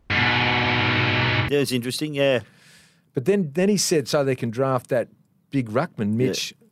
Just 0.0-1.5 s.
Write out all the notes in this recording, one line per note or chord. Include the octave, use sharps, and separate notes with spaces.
G#2 B2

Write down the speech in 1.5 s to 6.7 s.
Yeah, it's interesting. Yeah. But then then he said so they can draft that big ruckman, Mitch.